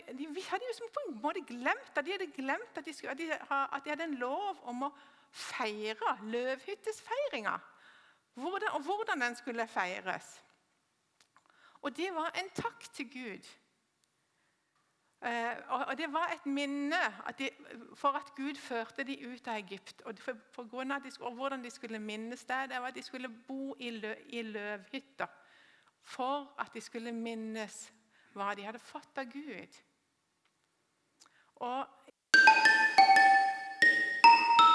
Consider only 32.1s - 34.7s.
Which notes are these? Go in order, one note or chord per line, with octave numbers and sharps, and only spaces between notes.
G6
A5
A6
G5
A6
A#6
A#5
E6